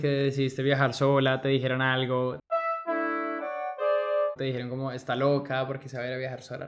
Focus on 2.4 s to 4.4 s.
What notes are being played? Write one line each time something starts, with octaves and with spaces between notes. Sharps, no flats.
E5
A3 D4 E4
C#5 D5 F#5
G#4 C5 D5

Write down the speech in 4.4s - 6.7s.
¿Te dijeron como está loca porque se va a viajar sola?